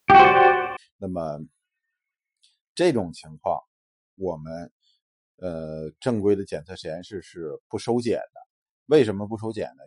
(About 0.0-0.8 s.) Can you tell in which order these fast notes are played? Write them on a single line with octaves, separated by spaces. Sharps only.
G4 F#4 C5 D5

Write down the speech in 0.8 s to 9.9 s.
那么这种情况，我们。呃，正规的检测实验室是不收检的。为什么不收检呢？